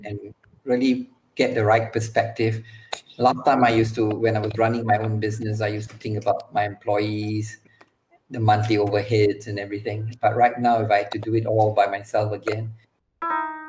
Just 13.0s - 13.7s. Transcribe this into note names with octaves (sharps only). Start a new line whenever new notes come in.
E4
D#4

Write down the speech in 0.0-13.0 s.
and really get the right perspective. Last time I used to, when I was running my own business, I used to think about my employees, the monthly overheads and everything. But right now, if I had to do it all by myself again,